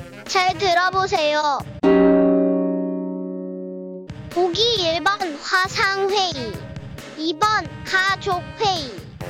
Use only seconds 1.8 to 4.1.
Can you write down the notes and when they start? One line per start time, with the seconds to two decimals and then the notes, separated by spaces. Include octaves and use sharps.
1.83 F#3 C#4 D#4 G4